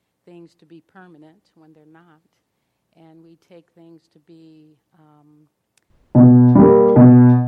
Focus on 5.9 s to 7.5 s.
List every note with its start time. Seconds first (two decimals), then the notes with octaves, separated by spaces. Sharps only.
6.15 B2
6.55 G3 A#3
6.96 B2